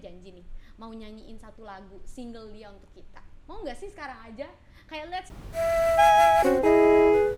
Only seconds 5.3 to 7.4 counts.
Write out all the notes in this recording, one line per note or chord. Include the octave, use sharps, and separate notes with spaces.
E5
G#5
C4 C#4 F#4
E4 G#4 D#5
B4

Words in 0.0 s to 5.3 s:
janji nih mau nyanyiin satu lagu single dia untuk kita. Mau nggak sih sekarang aja? Kayak let's